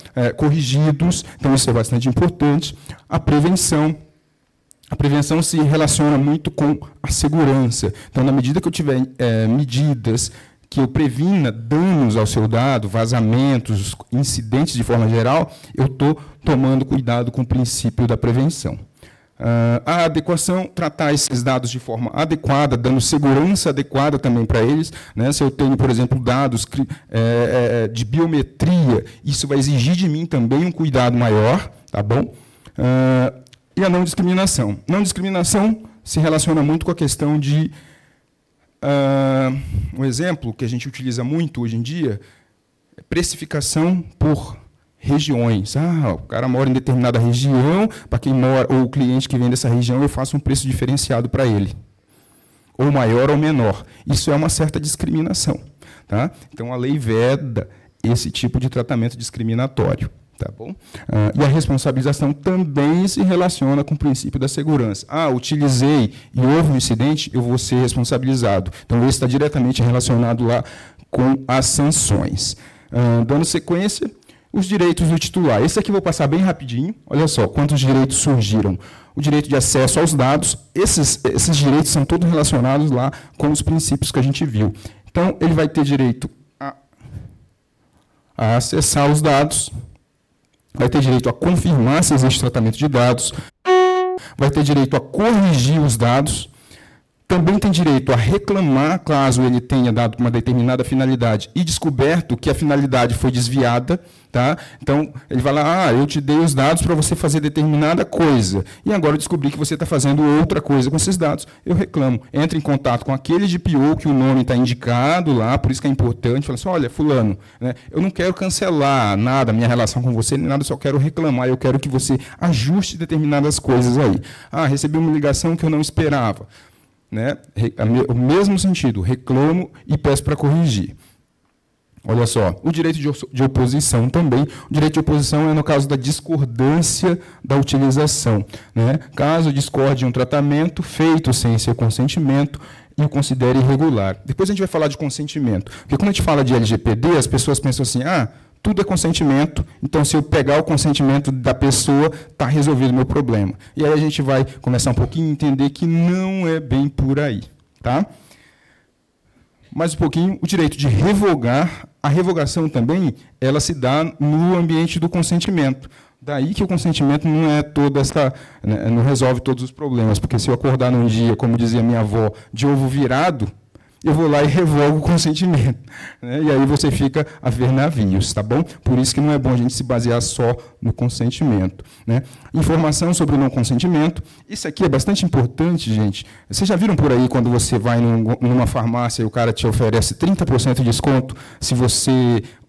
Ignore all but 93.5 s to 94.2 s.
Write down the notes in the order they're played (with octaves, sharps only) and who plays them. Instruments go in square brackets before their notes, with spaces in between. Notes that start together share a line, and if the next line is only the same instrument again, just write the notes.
[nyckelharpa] F#4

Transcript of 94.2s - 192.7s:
vai ter direito a corrigir os dados, também tem direito a reclamar caso ele tenha dado uma determinada finalidade e descoberto que a finalidade foi desviada. Tá? Então, ele vai lá, ah, eu te dei os dados para você fazer determinada coisa, e agora eu descobri que você está fazendo outra coisa com esses dados. Eu reclamo. Entra em contato com aquele GPO que o nome está indicado lá, por isso que é importante. Fala assim, olha, fulano, né, eu não quero cancelar nada, minha relação com você, nem nada, só quero reclamar, eu quero que você ajuste determinadas coisas aí. Ah, recebi uma ligação que eu não esperava né, o mesmo sentido, reclamo e peço para corrigir. Olha só, o direito de oposição também. O direito de oposição é no caso da discordância da utilização. Né? Caso discorde de um tratamento feito sem seu consentimento e o considere irregular. Depois a gente vai falar de consentimento. Porque quando a gente fala de LGPD, as pessoas pensam assim, ah, tudo é consentimento, então se eu pegar o consentimento da pessoa, está resolvido o meu problema. E aí a gente vai começar um pouquinho a entender que não é bem por aí. Tá? Mais um pouquinho, o direito de revogar, a revogação também, ela se dá no ambiente do consentimento. Daí que o consentimento não é toda essa, né, não resolve todos os problemas, porque se eu acordar num dia, como dizia minha avó, de ovo virado, eu vou lá e revogo o consentimento. Né? E aí você fica a ver navios, tá bom? Por isso que não é bom a gente se basear só no consentimento. Né? Informação sobre o não consentimento. Isso aqui é bastante importante, gente. Vocês já viram por aí quando você vai numa farmácia e o cara te oferece 30% de desconto se você